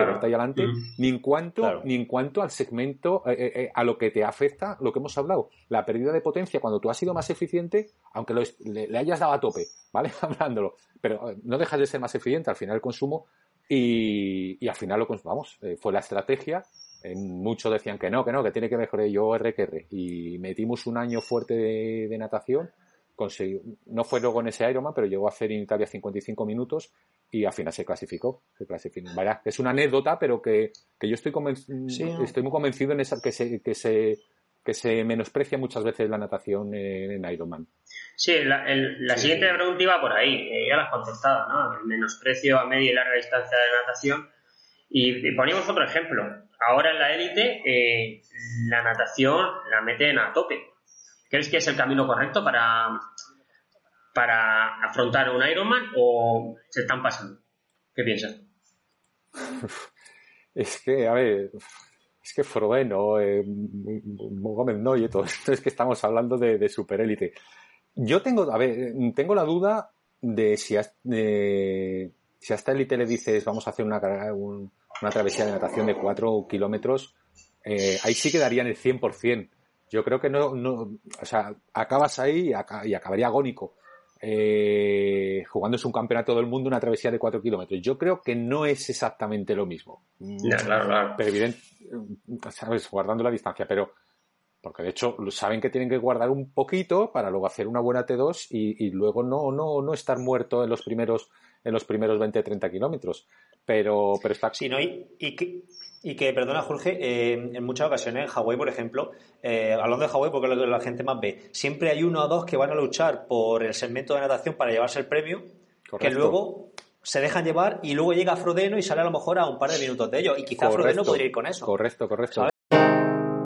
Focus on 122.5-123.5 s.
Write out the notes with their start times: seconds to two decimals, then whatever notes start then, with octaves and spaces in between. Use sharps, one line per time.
122.71 C3 D#3 G#3 C4